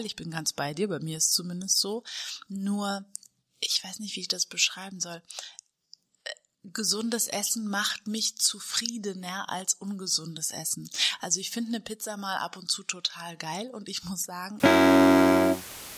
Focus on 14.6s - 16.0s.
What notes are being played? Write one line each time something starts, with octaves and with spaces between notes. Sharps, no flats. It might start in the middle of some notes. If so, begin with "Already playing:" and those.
F#2 C#4 E4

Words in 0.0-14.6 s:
Ich bin ganz bei dir, bei mir ist zumindest so. Nur, ich weiß nicht, wie ich das beschreiben soll gesundes Essen macht mich zufriedener als ungesundes Essen. Also ich finde eine Pizza mal ab und zu total geil und ich muss sagen,